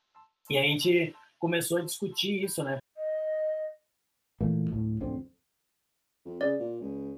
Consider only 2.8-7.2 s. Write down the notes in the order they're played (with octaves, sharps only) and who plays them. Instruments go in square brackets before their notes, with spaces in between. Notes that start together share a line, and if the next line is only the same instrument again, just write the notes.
[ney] D#5
[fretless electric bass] A#2 E3 A3 A#3
D1 A2
D1 F2 D3 C4
[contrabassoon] F2
[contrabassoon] C#3 [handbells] D5
[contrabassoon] A#2
C#2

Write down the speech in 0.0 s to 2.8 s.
E a gente começou a discutir isso, né?